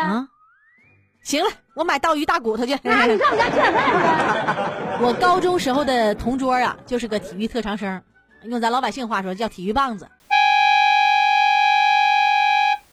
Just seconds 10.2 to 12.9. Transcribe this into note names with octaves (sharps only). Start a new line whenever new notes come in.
G5 G#5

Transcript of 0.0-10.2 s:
啊，行了，我买刀鱼大骨头去。那你上我们家吃点饭去呗。我高中时候的同桌啊，就是个体育特长生，用咱老百姓话说叫体育棒子。